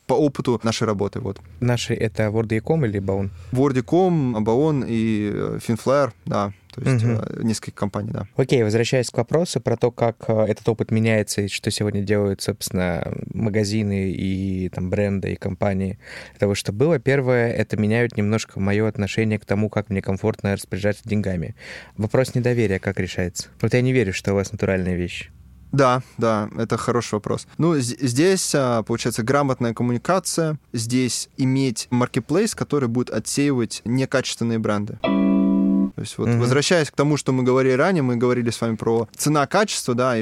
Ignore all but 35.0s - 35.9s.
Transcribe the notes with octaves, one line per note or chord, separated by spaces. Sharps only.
G3 C#4 E4 B4 D5 E5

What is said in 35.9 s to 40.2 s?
То есть вот mm-hmm. возвращаясь к тому, что мы говорили ранее, мы говорили с вами про цена-качество, да, и